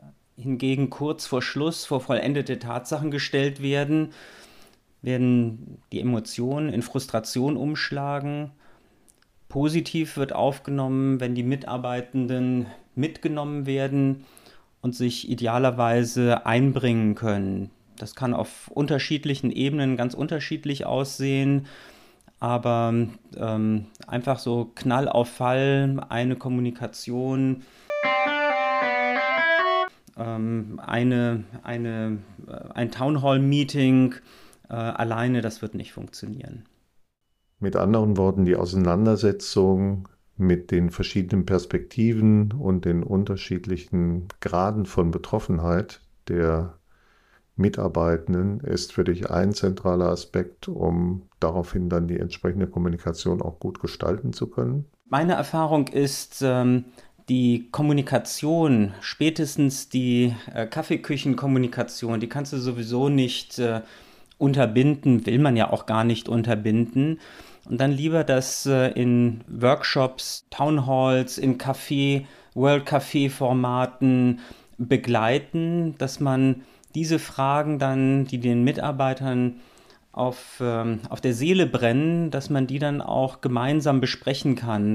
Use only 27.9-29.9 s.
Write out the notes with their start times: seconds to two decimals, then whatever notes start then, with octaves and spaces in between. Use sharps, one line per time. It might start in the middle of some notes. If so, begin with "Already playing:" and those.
Already playing: D5
28.05 C4
28.27 D4
28.50 C4
28.83 B3
29.15 C4 D5
29.32 E5
29.38 E4
29.48 E5
29.59 F#4
29.65 E5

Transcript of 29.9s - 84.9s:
ähm, eine, eine, äh, ein Townhall-Meeting äh, alleine, das wird nicht funktionieren. Mit anderen Worten, die Auseinandersetzung mit den verschiedenen Perspektiven und den unterschiedlichen Graden von Betroffenheit der Mitarbeitenden ist für dich ein zentraler Aspekt, um daraufhin dann die entsprechende Kommunikation auch gut gestalten zu können? Meine Erfahrung ist, ähm, die Kommunikation, spätestens die äh, Kaffeeküchenkommunikation, die kannst du sowieso nicht äh, unterbinden, will man ja auch gar nicht unterbinden. Und dann lieber das äh, in Workshops, Townhalls, in Café, World Café Formaten begleiten, dass man diese Fragen dann, die den Mitarbeitern auf, ähm, auf der Seele brennen, dass man die dann auch gemeinsam besprechen kann.